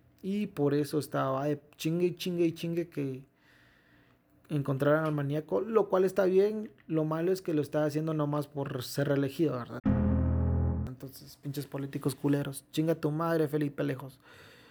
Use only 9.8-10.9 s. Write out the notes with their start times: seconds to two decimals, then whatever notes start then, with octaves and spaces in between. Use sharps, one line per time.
9.86 E2 B2 G#3 C4